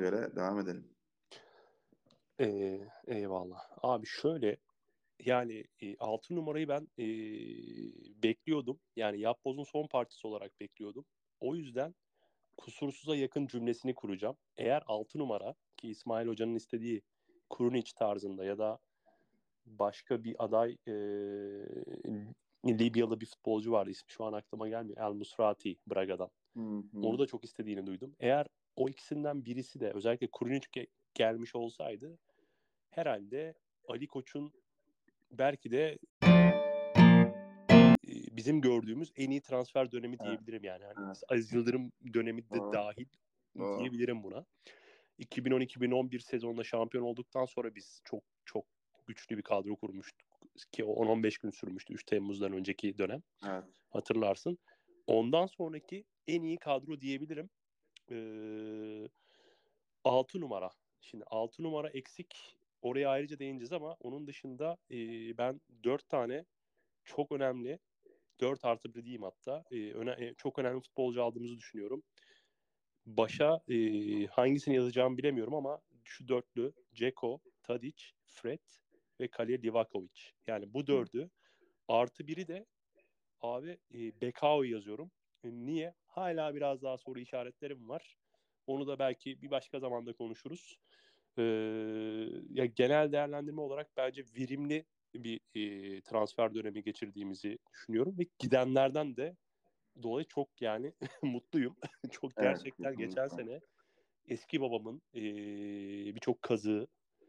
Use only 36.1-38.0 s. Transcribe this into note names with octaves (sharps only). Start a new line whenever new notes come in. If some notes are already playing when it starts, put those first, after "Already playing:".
D2 D3 F3 D5
A#2 F3 A#3
D2 C3 F3 A#3 E5